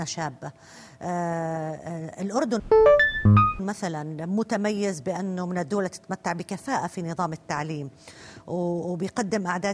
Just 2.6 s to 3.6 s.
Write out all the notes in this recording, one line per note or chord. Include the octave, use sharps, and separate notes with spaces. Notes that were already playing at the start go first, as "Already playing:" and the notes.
A4
D5
A6
G#2
D#6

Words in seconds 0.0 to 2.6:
شابة. الأردن